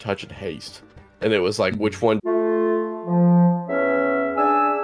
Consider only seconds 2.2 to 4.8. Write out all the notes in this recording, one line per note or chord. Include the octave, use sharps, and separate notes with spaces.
A3 F4
F3
E2 C#4 C#5 E5
D4 G#4 G#5 E6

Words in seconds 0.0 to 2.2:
touch and haste and it was like which one